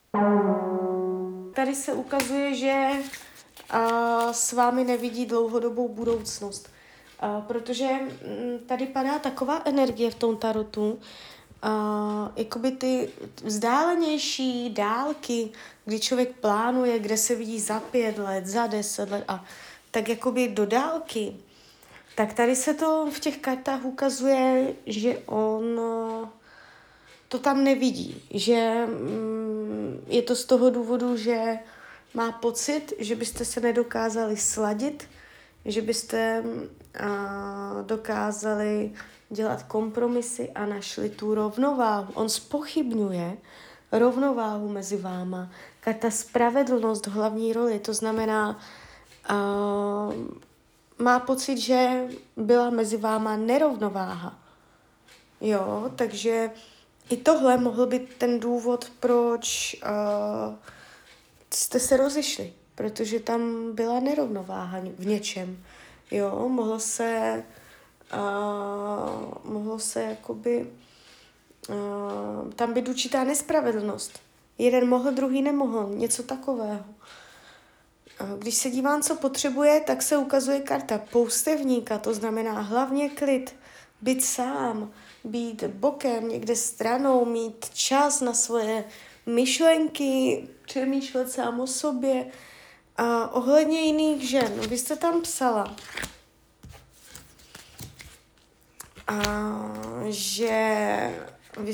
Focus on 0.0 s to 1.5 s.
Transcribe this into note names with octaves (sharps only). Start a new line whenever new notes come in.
G#3
G3
F#3